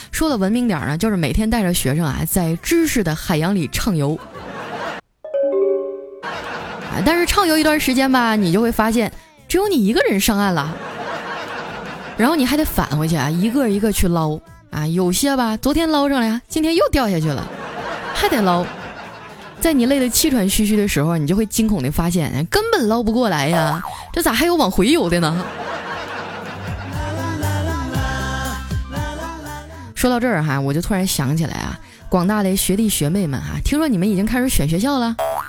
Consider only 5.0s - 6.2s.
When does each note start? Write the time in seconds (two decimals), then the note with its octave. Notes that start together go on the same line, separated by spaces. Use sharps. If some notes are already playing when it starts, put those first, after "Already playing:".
5.24 D#5
5.34 C#5
5.43 D4
5.52 G4
5.62 G#4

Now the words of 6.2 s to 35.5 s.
但是畅游一段时间吧，你就会发现，只有你一个人上岸了，然后你还得返回去啊，一个一个去捞啊，有些吧，昨天捞上来，今天又掉下去了，还得捞。在你累得气喘吁吁的时候，你就会惊恐地发现，根本捞不过来呀，这咋还有往回游的呢？说到这儿哈，我就突然想起来啊，广大的学弟学妹们哈，听说你们已经开始选学校了。